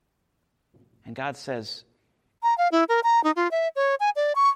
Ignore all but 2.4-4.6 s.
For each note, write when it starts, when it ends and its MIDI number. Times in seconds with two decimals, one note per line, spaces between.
2.43 2.56 82
2.58 2.68 77
2.72 2.84 64
2.89 3.00 70
3.03 3.22 82
3.24 3.31 63
3.36 3.50 65
3.51 3.68 76
3.76 3.95 73
4.00 4.10 80
4.16 4.33 74
4.35 4.49 85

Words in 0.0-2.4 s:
And God says,